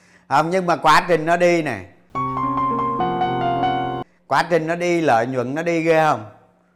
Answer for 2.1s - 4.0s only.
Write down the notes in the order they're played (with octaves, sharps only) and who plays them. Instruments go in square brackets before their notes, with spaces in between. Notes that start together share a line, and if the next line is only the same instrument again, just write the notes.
[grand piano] C3 C#6
C6
C#4
C6
A#3
C6
F3 F#5
F#5
C3
F5
C#4
F#5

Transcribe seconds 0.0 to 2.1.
Không, nhưng mà quá trình nó đi này